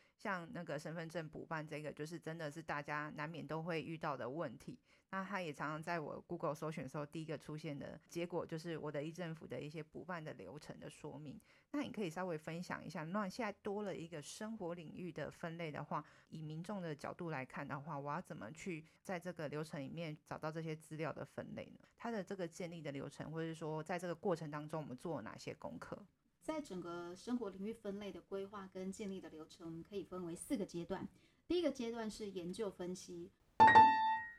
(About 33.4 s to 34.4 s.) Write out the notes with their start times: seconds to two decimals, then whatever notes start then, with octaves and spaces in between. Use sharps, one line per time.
33.60 A5
33.68 A#6
33.75 A5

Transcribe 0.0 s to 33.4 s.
像那个身份证补办这个，就是真的是大家难免都会遇到的问题。那它也常常在我 Google 搜寻的时候，第一个出现的结果就是我的一政府的一些补办的流程的说明。那你可以稍微分享一下，那现在多了一个生活领域的分类的话，以民众的角度来看的话，我要怎么去在这个流程里面找到这些资料的分类呢？它的这个建立的流程，或者是说在这个过程当中，我们做了哪些功课？在整个生活领域分类的规划跟建立的流程，可以分为四个阶段。第一个阶段是研究分析。